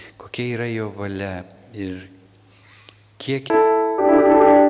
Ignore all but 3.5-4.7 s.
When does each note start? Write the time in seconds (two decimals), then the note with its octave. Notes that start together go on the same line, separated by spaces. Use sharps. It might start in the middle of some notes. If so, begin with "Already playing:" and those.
Already playing: E4 A4
3.98 D4 G4
4.08 E4 A4
4.18 D4 G4
4.29 E4 A4
4.40 D4 G4